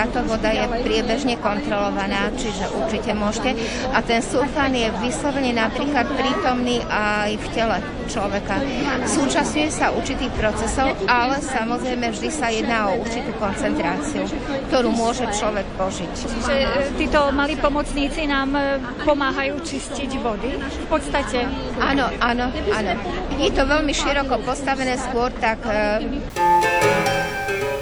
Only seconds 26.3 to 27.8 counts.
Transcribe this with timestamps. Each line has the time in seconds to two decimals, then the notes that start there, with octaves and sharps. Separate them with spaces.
26.36 F3
26.61 F4 A4 C5
26.81 E3 F#3 G#3
27.06 G5
27.48 G3
27.61 C#3